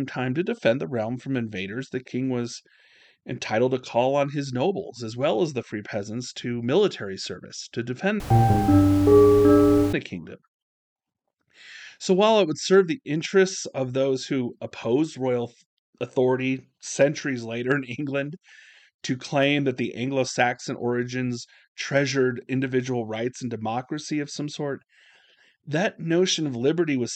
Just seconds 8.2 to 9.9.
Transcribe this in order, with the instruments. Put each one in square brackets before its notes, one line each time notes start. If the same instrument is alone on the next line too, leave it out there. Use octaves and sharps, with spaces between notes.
[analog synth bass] A#2 [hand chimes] G5
[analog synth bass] G#2
[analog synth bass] G2 [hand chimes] D4
[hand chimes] G#4
D4